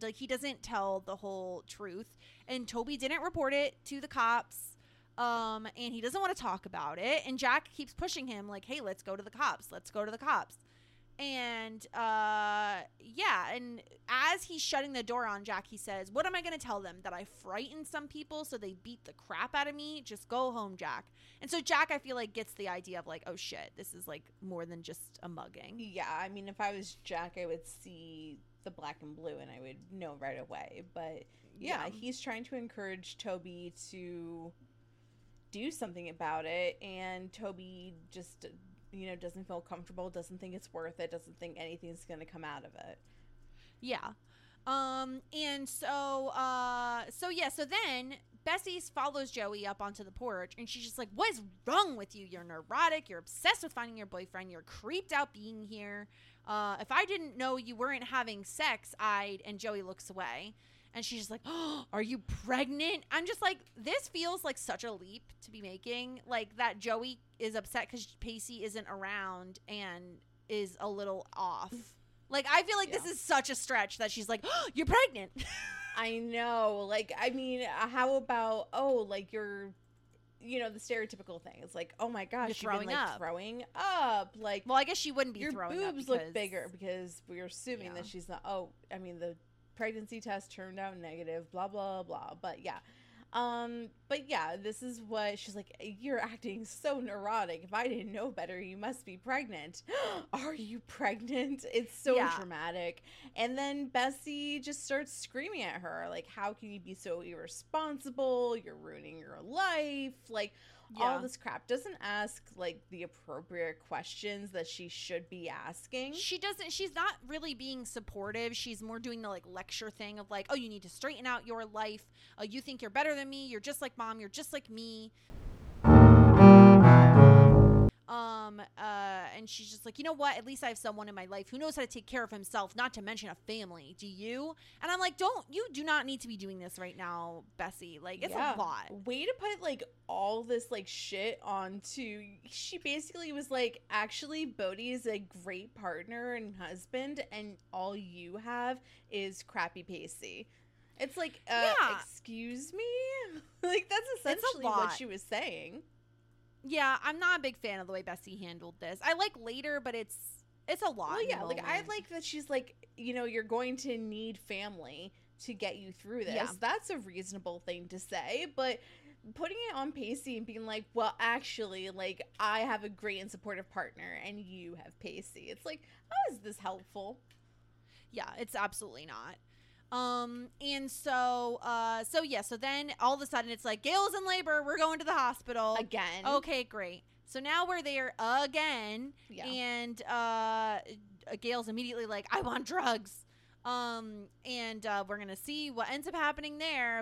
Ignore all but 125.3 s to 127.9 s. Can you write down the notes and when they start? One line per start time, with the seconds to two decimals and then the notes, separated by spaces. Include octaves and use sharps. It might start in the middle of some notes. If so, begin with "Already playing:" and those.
125.84 D#2 A2
126.36 A#2 G3
126.81 B2 E3
127.14 A2 C#3
127.49 G#1